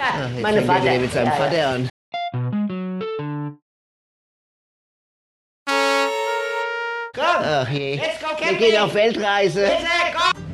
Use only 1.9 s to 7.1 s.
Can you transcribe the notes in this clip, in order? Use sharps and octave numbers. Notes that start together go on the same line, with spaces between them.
F5
B2
G#3
F#3
A4
D3
C#4 A4 C#5 A#5
A#4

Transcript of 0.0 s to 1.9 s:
Meine fängt er Vater. mit seinem Ja, ja. Vater an.